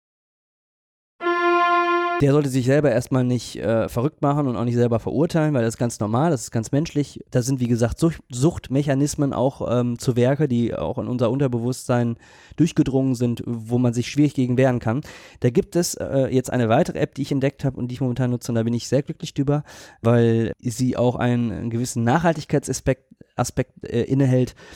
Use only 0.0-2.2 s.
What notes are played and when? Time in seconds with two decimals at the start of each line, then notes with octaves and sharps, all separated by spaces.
1.23 F4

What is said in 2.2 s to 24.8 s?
Der sollte sich selber erstmal nicht äh, verrückt machen und auch nicht selber verurteilen, weil das ist ganz normal, das ist ganz menschlich. Da sind, wie gesagt, Sucht Suchtmechanismen auch ähm, zu Werke, die auch in unser Unterbewusstsein durchgedrungen sind, wo man sich schwierig gegen wehren kann. Da gibt es äh, jetzt eine weitere App, die ich entdeckt habe und die ich momentan nutze und da bin ich sehr glücklich drüber, weil sie auch einen gewissen Nachhaltigkeitsaspekt Aspekt, Aspekt äh, innehält